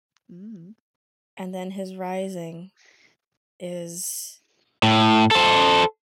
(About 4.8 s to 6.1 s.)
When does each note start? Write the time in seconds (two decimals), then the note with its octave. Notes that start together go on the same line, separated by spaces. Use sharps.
4.83 A2
5.31 A4 C5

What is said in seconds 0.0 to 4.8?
mhm. and then his rising is